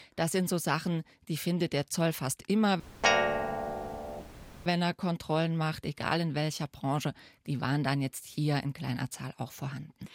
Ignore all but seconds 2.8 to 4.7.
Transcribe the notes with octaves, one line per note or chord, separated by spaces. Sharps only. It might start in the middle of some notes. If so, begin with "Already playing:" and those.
D2 G2 A#3 F#4 G#5 A#5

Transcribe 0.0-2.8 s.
Das sind so Sachen, die findet der Zoll fast immer,